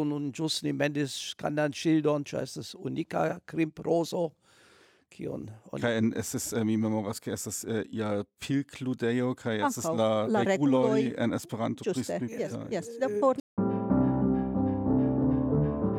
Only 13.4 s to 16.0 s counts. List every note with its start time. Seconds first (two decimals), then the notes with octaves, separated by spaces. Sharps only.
13.58 A2 G3 C4
13.90 C2 C3 G3 D4
14.22 C2 C3 G3
14.54 G2 G3 C4
14.86 C2 C3 A3 D4
15.18 D2 C3 A3 D4
15.50 D2 D3 A3 D4
15.82 A2 G3